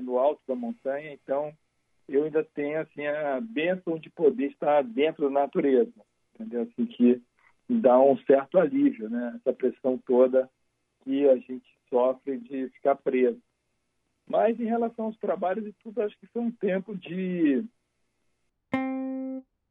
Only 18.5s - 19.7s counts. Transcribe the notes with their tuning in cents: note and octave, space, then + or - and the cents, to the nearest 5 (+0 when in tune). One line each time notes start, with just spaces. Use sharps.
C4 +10